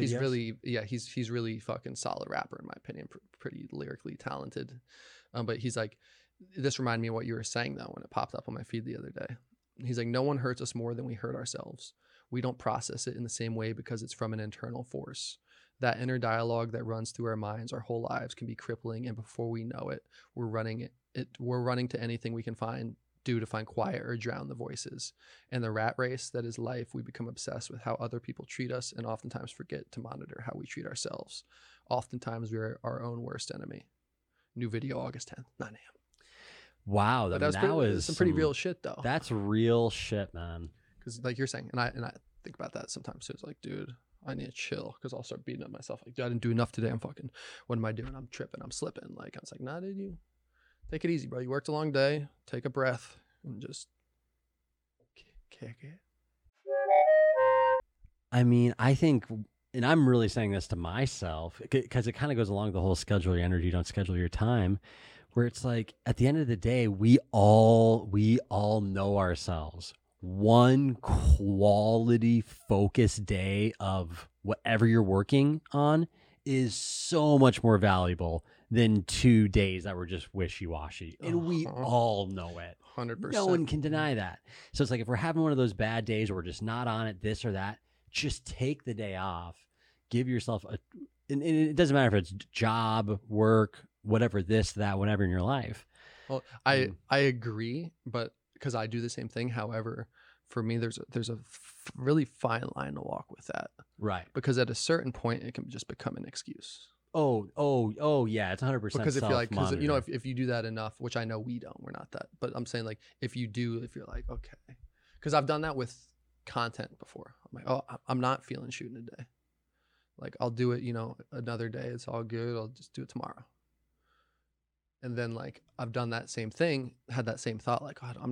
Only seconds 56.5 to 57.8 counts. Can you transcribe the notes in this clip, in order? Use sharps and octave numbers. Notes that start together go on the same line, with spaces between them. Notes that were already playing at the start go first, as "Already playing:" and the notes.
G4 C#5
D5 F#5 G5
D#5
C5 A#5